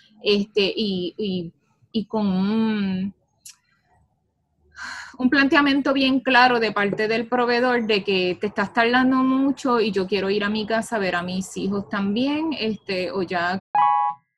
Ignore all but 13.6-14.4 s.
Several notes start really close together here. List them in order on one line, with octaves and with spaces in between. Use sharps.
G#5 B5 C#6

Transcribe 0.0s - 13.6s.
este, y, con un, un planteamiento bien claro de parte del proveedor de que te estás tardando mucho y yo quiero ir a mi casa a ver a mis hijos también, este, o ya